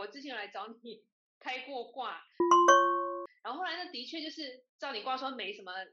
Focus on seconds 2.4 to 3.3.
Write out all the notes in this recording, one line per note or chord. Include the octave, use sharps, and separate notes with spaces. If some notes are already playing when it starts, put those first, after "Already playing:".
Already playing: F4
C6
C#5 C#6